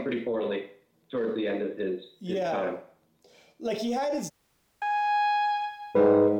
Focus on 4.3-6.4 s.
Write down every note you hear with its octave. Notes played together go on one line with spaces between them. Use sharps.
G#5
G#2 G3 B4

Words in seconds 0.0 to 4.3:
pretty poorly towards the end of his, his Yeah. time. like he had his